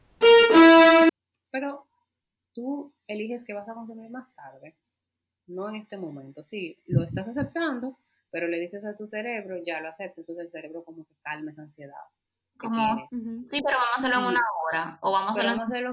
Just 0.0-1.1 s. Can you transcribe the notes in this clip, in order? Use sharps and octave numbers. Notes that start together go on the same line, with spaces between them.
A#4
E4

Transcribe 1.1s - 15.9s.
pero tú eliges que vas a consumir más tarde, no en este momento. Sí, lo estás aceptando, pero le dices a tu cerebro, ya lo acepto, entonces el cerebro como que calma esa ansiedad. Como, sí, pero vamos a hacerlo en una hora, o vamos a, hacerlo...